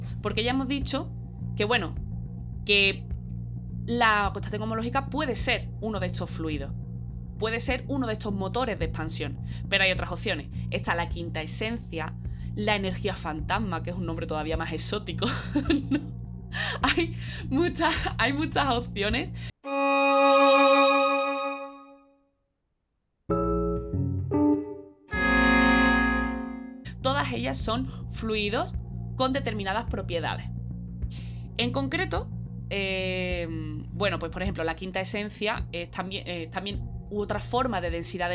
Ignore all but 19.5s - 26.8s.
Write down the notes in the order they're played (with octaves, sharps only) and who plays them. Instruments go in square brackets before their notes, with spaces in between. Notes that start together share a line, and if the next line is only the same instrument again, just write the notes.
[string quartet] C#4 D#6
[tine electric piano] A#1 F3 E4 G#4 C#5 E6
F#2 C3
D4 G4 G#4
[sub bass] A#1 [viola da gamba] F#3 A#3 C4 [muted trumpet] G#4